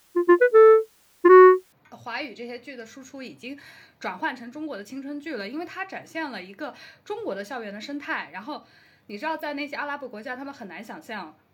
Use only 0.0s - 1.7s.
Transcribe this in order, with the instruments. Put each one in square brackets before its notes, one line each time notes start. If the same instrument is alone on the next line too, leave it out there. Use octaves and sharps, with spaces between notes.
[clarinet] F4
F4
B4
A4
F4
F#4